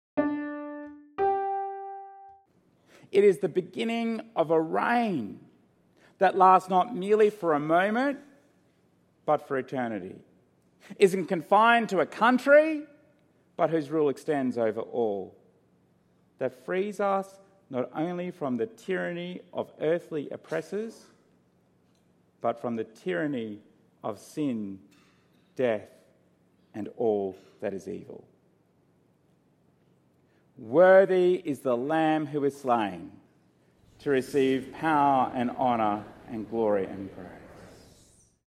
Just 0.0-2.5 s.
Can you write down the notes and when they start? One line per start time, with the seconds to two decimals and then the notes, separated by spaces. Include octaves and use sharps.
0.17 D4
1.18 G4